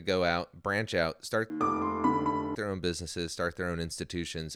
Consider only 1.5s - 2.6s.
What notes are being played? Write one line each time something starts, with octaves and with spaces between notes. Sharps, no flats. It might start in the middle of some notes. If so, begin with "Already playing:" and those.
Already playing: D#2
F1 D6
C6
D3 B5
B5